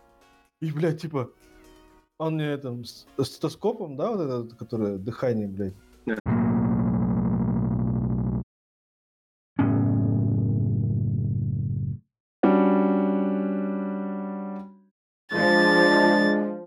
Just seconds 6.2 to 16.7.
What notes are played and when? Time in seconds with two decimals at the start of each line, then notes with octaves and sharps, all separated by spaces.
6.26 B1 A2 F#3 A#3
9.59 F#1 A2 B3 C#4
12.43 G3 C#4 D4 F#4 C#5
15.33 F3 G#3 D4 A6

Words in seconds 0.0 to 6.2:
И, блядь, типа, он мне там стетоскопом, да, вот это, которое дыхание, блядь.